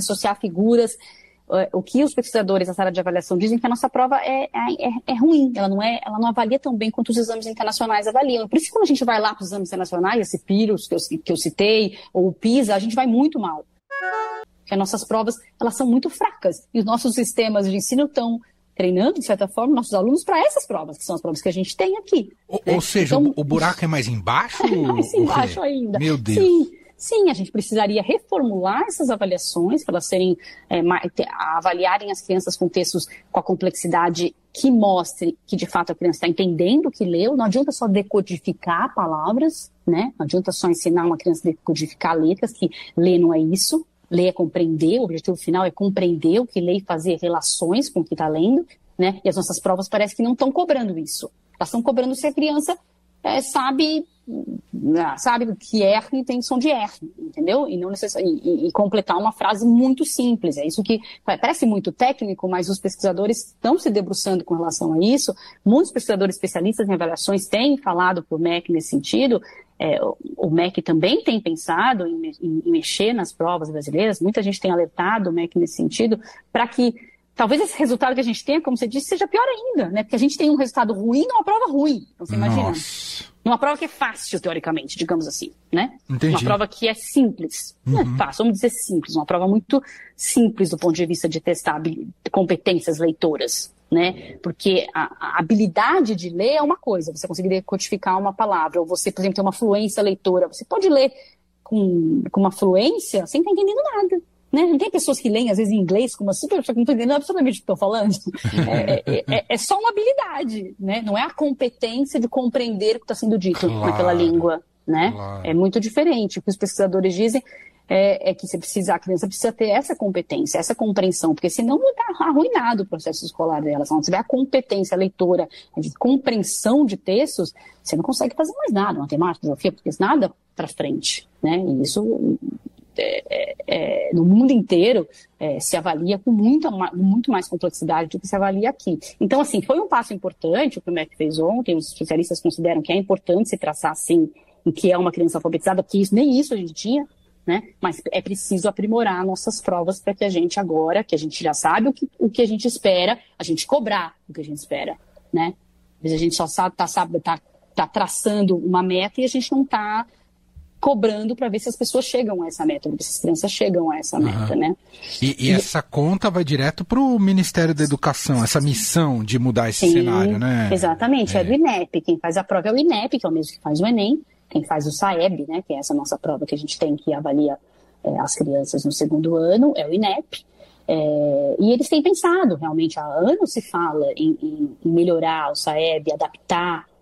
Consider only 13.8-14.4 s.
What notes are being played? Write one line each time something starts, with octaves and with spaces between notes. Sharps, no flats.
C#5
F#4
A4